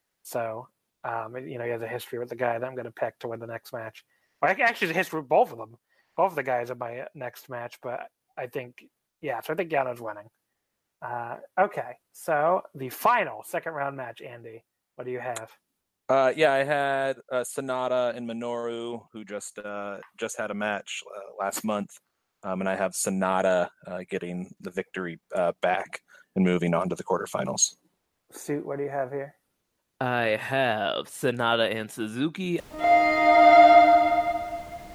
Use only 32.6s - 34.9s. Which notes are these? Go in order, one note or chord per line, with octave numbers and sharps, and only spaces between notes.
D#4 F5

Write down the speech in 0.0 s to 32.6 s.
So, um, you know, he has a history with the guy that I'm going to pick to win the next match. Well, actually, a history with both of them. Both of the guys in my next match, but I think, yeah, so I think Yano's winning. Uh, okay, so the final second round match, Andy. What do you have? Uh, yeah, I had uh, Sanada and Minoru, who just uh, just had a match uh, last month, um, and I have Sanada uh, getting the victory uh, back and moving on to the quarterfinals. Suit, what do you have here? I have Sanada and Suzuki.